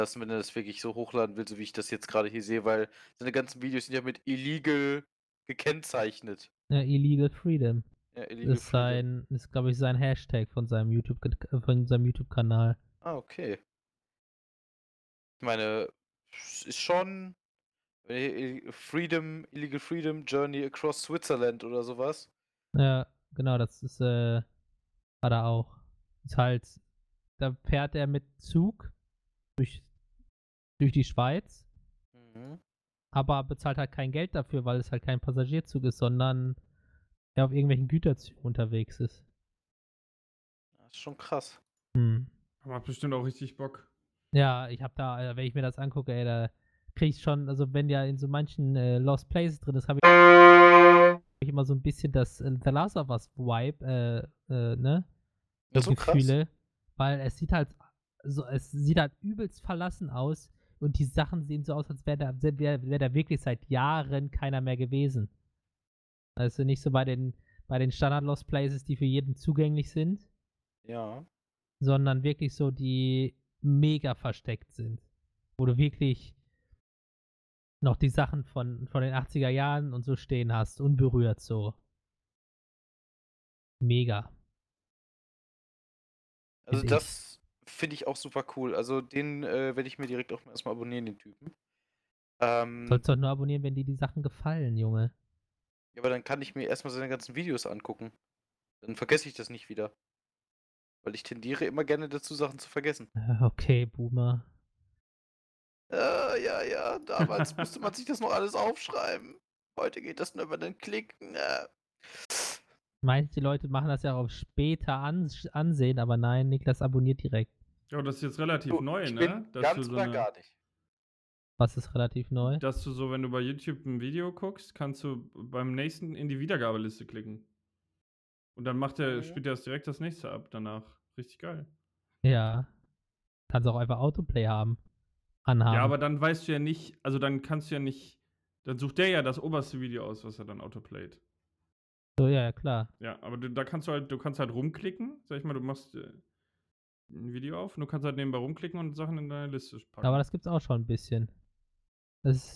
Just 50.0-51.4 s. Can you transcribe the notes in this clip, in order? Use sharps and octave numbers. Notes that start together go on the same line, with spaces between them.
F3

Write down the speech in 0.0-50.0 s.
lassen, wenn er das wirklich so hochladen will, so wie ich das jetzt gerade hier sehe, weil seine ganzen Videos sind ja mit illegal gekennzeichnet. Ja, illegal freedom. Ja, illegal ist sein, ist glaube ich sein Hashtag von seinem YouTube von seinem YouTube Kanal. Ah, okay. Ich meine, ist schon Freedom, Illegal Freedom Journey Across Switzerland oder sowas. Ja, genau, das ist, äh, war da auch. Ist halt, da fährt er mit Zug durch, durch die Schweiz, mhm. aber bezahlt halt kein Geld dafür, weil es halt kein Passagierzug ist, sondern er auf irgendwelchen Güterzügen unterwegs ist. Das ist schon krass. Hm. Macht bestimmt auch richtig Bock. Ja, ich hab da, äh, wenn ich mir das angucke, ey, da kriege ich schon, also wenn ja in so manchen äh, Lost Places drin ist, habe